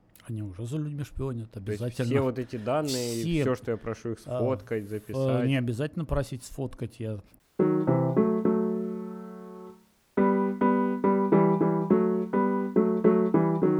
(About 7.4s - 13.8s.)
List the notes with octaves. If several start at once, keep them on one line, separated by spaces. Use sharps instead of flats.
D#3 F#3
C3 E3
F#3 A3
F#3 A3
G3 B3
G3 B3
G3 B3
E3 G3
E3 G3
F#3 A3
G3 B3
F#3 A3
F#3 A3
E3 G3
D#3 F#3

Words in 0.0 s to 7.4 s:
Они уже за людьми шпионят, обязательно. То есть все вот эти данные, все, все, что я прошу их а, сфоткать, записать. Не обязательно просить сфоткать. Я